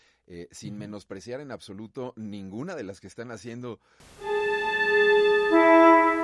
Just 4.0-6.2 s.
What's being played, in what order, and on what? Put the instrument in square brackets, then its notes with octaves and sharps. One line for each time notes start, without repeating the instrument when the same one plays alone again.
[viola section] G#4 A5
[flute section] E4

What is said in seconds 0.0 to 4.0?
eh, sin menospreciar en absoluto ninguna de las que están haciendo